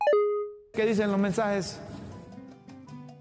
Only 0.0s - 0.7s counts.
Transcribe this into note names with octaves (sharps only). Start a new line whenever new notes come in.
G#5
D5
G#4